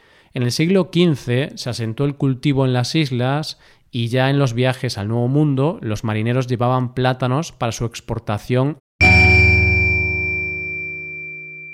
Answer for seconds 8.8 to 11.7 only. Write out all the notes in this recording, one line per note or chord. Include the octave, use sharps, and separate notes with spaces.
E2 G#2 D#3 F#3 C4 D7